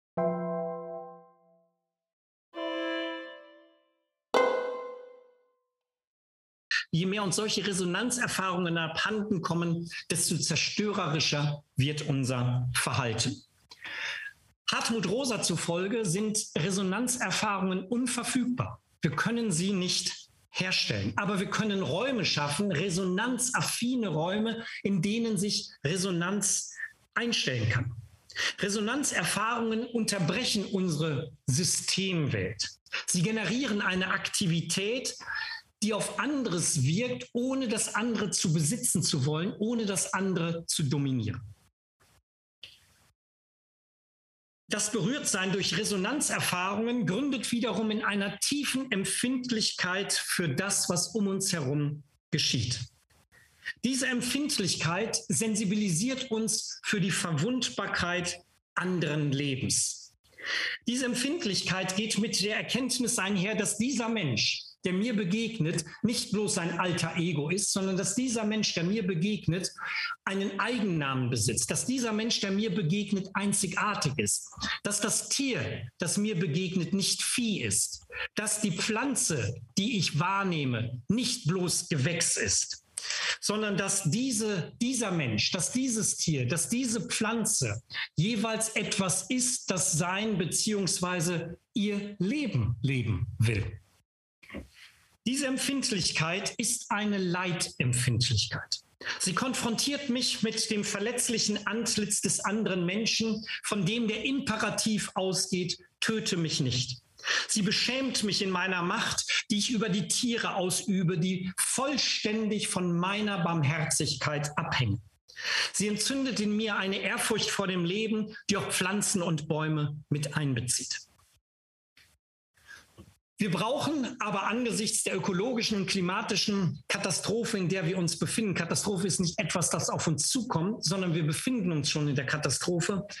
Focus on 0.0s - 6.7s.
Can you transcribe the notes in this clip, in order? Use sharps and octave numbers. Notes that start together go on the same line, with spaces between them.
F3 B4 E5 G5 C6
E4 C5 D5
B4 C5